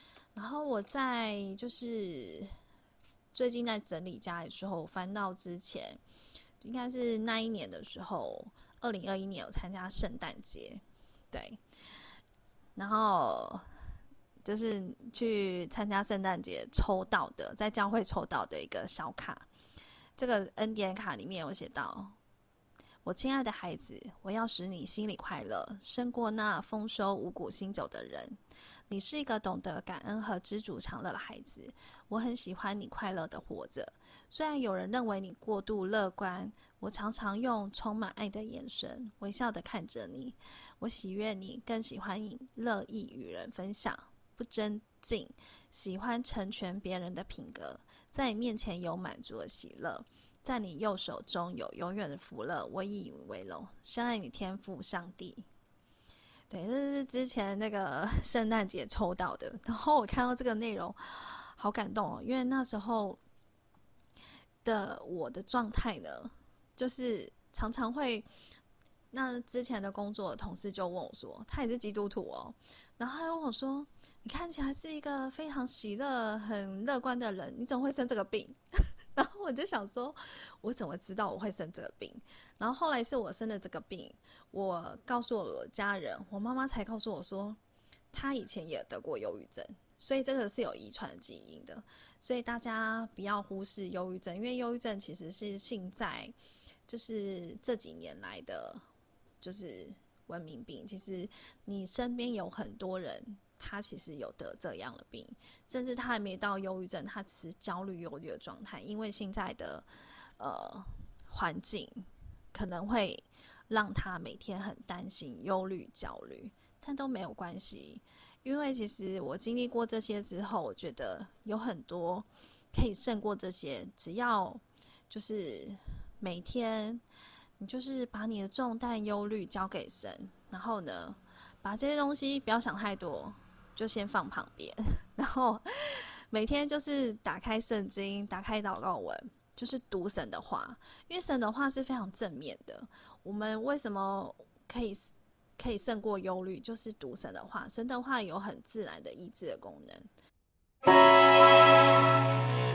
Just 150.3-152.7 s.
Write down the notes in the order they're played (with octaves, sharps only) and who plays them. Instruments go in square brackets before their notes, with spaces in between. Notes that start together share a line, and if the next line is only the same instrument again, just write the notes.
[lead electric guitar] B1 B5 [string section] C#4 [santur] F#4 C#5 A#5 [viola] E5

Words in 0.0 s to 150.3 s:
然后我在就是最近在整理家里的时候，翻到之前应该是那一年的时候，二零二一年有参加圣诞节，对。然后就是去参加圣诞节抽到的，在教会抽到的一个小卡。这个恩典卡里面有写到：“我亲爱的孩子，我要使你心里快乐，胜过那丰收五谷新酒的人。你是一个懂得感恩和知足常乐的孩子。我很喜欢你快乐的活着，虽然有人认为你过度乐观。”我常常用充满爱的眼神微笑地看着你，我喜悦你，更喜欢你乐意与人分享，不争竞，喜欢成全别人的品格，在你面前有满足的喜乐，在你右手中有永远的福乐。我以你为荣，深爱你天赋上帝。对，这是之前那个 圣诞节抽到的，然后我看到这个内容，好感动哦，因为那时候的我的状态呢。就是常常会，那之前的工作同事就问我说，他也是基督徒哦，然后他问我说，你看起来是一个非常喜乐、很乐观的人，你怎么会生这个病？然后我就想说，我怎么知道我会生这个病？然后后来是我生的这个病，我告诉我家人，我妈妈才告诉我说，她以前也得过忧郁症。所以这个是有遗传基因的，所以大家不要忽视忧郁症，因为忧郁症其实是现在就是这几年来的就是文明病。其实你身边有很多人，他其实有得这样的病，甚至他还没到忧郁症，他只是焦虑、忧虑的状态。因为现在的呃环境可能会让他每天很担心、忧虑、焦虑，但都没有关系。因为其实我经历过这些之后，我觉得有很多可以胜过这些。只要就是每天，你就是把你的重担、忧虑交给神，然后呢，把这些东西不要想太多，就先放旁边。然后每天就是打开圣经，打开祷告文，就是读神的话，因为神的话是非常正面的。我们为什么可以？可以胜过忧虑，就是读神的话。神的话有很自然的医治的功能。